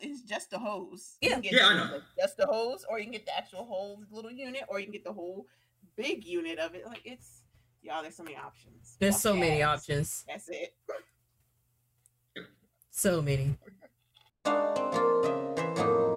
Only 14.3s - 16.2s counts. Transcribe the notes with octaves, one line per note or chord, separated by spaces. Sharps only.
G#3 D4 D#4 F#4 F5
C4
F3 A#3 F4
C#3 D#5 E5
E3 C5 E5
F2 A2 F#3 A#3 D#4